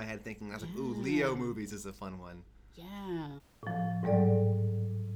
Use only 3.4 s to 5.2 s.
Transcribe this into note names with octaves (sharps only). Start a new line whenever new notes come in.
A2 F3
G#2 F#3 G3 A4 D5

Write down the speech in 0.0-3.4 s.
head thinking, I was like, ooh, Leo movies is a fun one. Yeah.